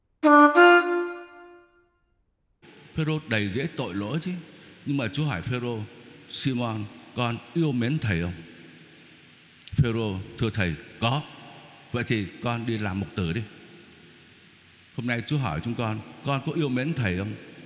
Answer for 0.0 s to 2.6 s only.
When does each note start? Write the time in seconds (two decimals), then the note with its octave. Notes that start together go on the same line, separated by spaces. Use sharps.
0.23 D#4
0.27 D4
0.55 F4